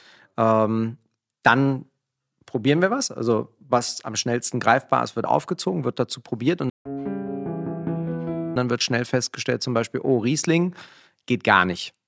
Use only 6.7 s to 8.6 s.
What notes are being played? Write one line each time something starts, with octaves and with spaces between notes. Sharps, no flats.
C#3
G3
C#3
E3
E3
E3
B3
E4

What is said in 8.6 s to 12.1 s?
dann wird schnell festgestellt, zum Beispiel, oh, Riesling geht gar nicht.